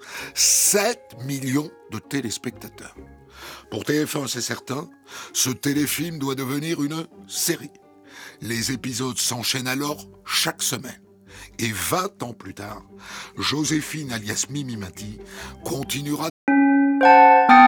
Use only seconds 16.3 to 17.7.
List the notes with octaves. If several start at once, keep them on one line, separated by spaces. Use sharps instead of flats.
C#4
C5 F#5 A5
B3 G5 D#6 A6 C#7